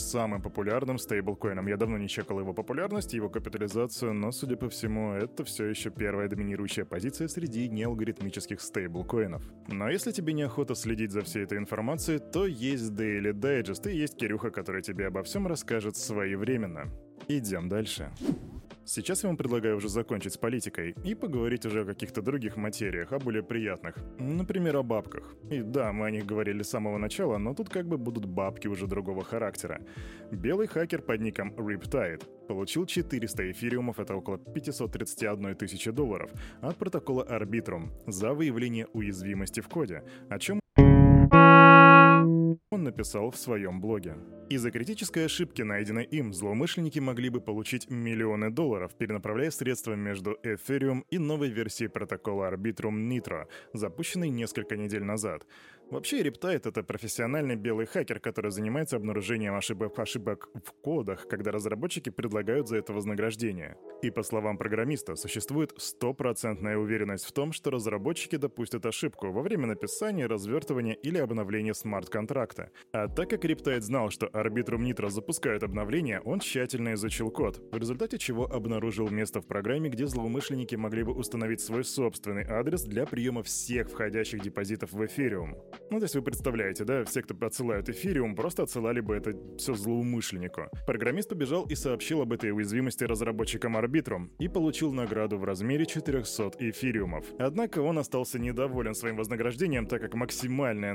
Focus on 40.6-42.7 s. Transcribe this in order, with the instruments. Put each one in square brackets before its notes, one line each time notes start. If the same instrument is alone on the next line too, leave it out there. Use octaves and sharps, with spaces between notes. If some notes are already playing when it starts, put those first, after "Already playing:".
[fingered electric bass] D1 C#3
[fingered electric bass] E3 [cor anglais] C#4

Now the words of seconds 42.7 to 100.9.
он написал в своем блоге. Из-за критической ошибки, найденной им, злоумышленники могли бы получить миллионы долларов, перенаправляя средства между Ethereum и новой версией протокола Arbitrum Nitro, запущенной несколько недель назад. Вообще, Рептайт— это профессиональный белый хакер, который занимается обнаружением ошибок, ошибок в кодах, когда разработчики предлагают за это вознаграждение. И по словам программиста, существует стопроцентная уверенность в том, что разработчики допустят ошибку во время написания, развертывания или обновления смарт-контракта. А так как Рептайт знал, что Arbitrum Nitro запускают обновления, он тщательно изучил код, в результате чего обнаружил место в программе, где злоумышленники могли бы установить свой собственный адрес для приема всех входящих депозитов в Ethereum. Ну, то есть вы представляете, да, все, кто отсылают эфириум, просто отсылали бы это все злоумышленнику. Программист убежал и сообщил об этой уязвимости разработчикам Arbitrum и получил награду в размере 400 эфириумов. Однако он остался недоволен своим вознаграждением, так как максимальная